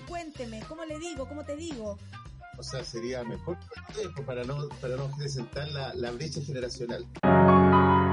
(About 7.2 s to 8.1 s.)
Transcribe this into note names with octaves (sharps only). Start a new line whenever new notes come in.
F#2 C#3 F#3 D#5 G#5
G#5 C#6
B5 D#6